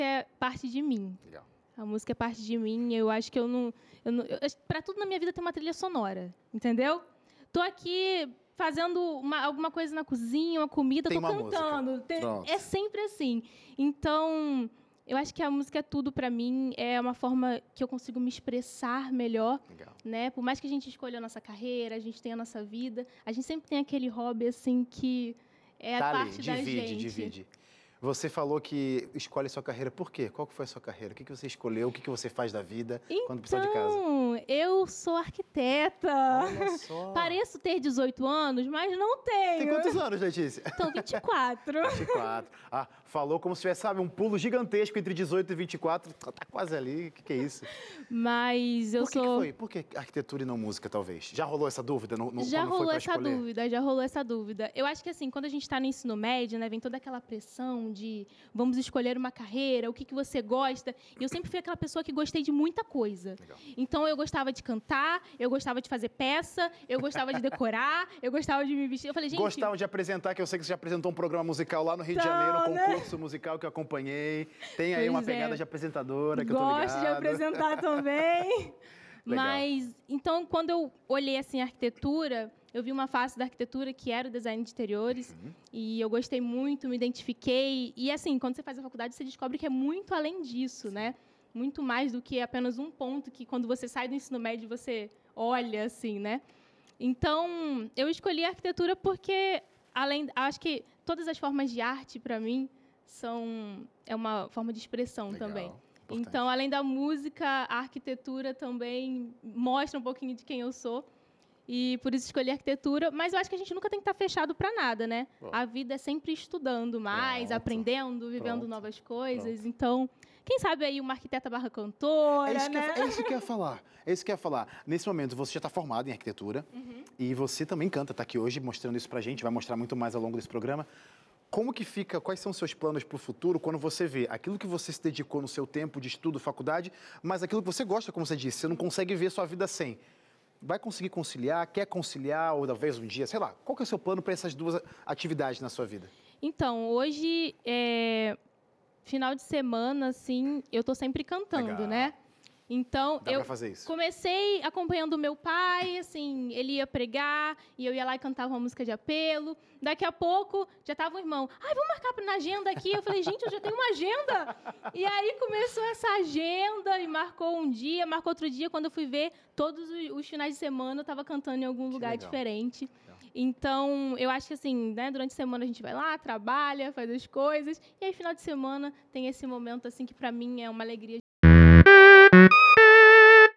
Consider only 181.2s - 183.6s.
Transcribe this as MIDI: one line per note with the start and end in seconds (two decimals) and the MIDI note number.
181.43 181.81 40
181.86 182.27 67
182.33 182.47 54
182.51 182.74 87
182.77 183.46 69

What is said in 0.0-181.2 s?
é parte de mim. Legal. A música é parte de mim. Eu acho que eu não. Eu não para tudo na minha vida tem uma trilha sonora, entendeu? Tô aqui fazendo uma, alguma coisa na cozinha, uma comida, tem tô uma cantando. Tem, é sempre assim. Então, eu acho que a música é tudo para mim, é uma forma que eu consigo me expressar melhor, Legal. né? Por mais que a gente escolha a nossa carreira, a gente tenha a nossa vida, a gente sempre tem aquele hobby assim que é tá a parte ali, da divide, gente. Divide. Você falou que escolhe sua carreira. Por quê? Qual que foi a sua carreira? O que, que você escolheu? O que, que você faz da vida então, quando precisa de casa? Então, eu sou arquiteta. Olha só. Pareço ter 18 anos, mas não tenho. Tem quantos anos, Letícia? Então, 24. 24. Ah, falou como se tivesse, sabe, um pulo gigantesco entre 18 e 24. Tá, tá quase ali. O que, que é isso? Mas eu Por que sou... Que foi? Por que arquitetura e não música, talvez? Já rolou essa dúvida? No, no, já rolou essa escolher? dúvida, já rolou essa dúvida. Eu acho que, assim, quando a gente está no ensino médio, né, vem toda aquela pressão de... Vamos escolher uma carreira, o que, que você gosta. E eu sempre fui aquela pessoa que gostei de muita coisa. Legal. Então eu gostava de cantar, eu gostava de fazer peça, eu gostava de decorar, eu gostava de me vestir. Eu falei, gente. Gostava de apresentar, que eu sei que você já apresentou um programa musical lá no Rio então, de Janeiro, um né? concurso musical que eu acompanhei. Tem aí pois uma é. pegada de apresentadora que Gosto eu tô ligado. Gosto de apresentar também. Mas, então, quando eu olhei assim a arquitetura, eu vi uma face da arquitetura que era o design de interiores uhum. e eu gostei muito, me identifiquei. E assim, quando você faz a faculdade, você descobre que é muito além disso, né? Muito mais do que apenas um ponto que quando você sai do ensino médio você olha assim, né? Então, eu escolhi a arquitetura porque além, acho que todas as formas de arte para mim são é uma forma de expressão Legal. também. Importante. Então, além da música, a arquitetura também mostra um pouquinho de quem eu sou e por isso escolhi arquitetura. Mas eu acho que a gente nunca tem que estar fechado para nada, né? Bom. A vida é sempre estudando mais, Pronto. aprendendo, vivendo Pronto. novas coisas. Pronto. Então, quem sabe aí uma arquiteta barra cantora, é isso né? Que é, é isso que eu ia falar. É isso que eu ia falar. Nesse momento, você já está formado em arquitetura uhum. e você também canta, está aqui hoje mostrando isso para a gente, vai mostrar muito mais ao longo desse programa. Como que fica, quais são os seus planos para o futuro quando você vê aquilo que você se dedicou no seu tempo de estudo, faculdade, mas aquilo que você gosta, como você disse, você não consegue ver sua vida sem vai conseguir conciliar, quer conciliar, ou talvez um dia, sei lá, qual que é o seu plano para essas duas atividades na sua vida? Então, hoje, é, final de semana, assim, eu estou sempre cantando, Legal. né? Então, Dá eu comecei acompanhando o meu pai, assim, ele ia pregar, e eu ia lá e cantava uma música de apelo. Daqui a pouco, já tava um irmão, ai, vamos marcar na agenda aqui. Eu falei, gente, eu já tenho uma agenda. E aí começou essa agenda, e marcou um dia, marcou outro dia. Quando eu fui ver, todos os, os finais de semana eu estava cantando em algum Que lugar legal. diferente. Então, eu acho que assim, né, durante a semana a gente vai lá, trabalha, faz as coisas, e aí final de semana tem esse momento assim que para mim é uma alegria